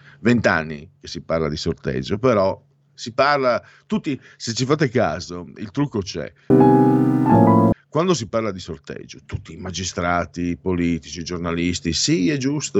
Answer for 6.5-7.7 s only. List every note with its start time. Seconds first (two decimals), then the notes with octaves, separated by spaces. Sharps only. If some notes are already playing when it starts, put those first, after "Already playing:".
Already playing: C3 D#3 G3 B3
6.60 G#5
7.26 A5
7.29 A2 F3 A#3 C#4 G#5
7.47 B5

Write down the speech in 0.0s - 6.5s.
vent'anni che si parla di sorteggio, però si parla, tutti, se ci fate caso, il trucco c'è.